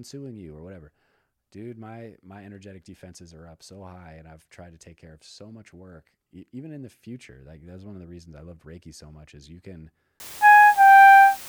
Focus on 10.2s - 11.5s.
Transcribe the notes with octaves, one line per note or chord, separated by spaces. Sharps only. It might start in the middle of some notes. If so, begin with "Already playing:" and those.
G#5
G5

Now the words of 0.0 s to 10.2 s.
suing you or whatever dude my my energetic defenses are up so high and i've tried to take care of so much work e- even in the future like that's one of the reasons i love reiki so much is you can